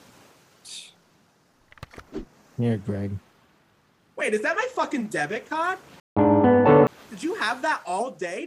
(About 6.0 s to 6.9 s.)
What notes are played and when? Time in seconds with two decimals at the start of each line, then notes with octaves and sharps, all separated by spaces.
6.16 G#2 D4
6.44 B3
6.66 D3 B3 A4 C#5 A5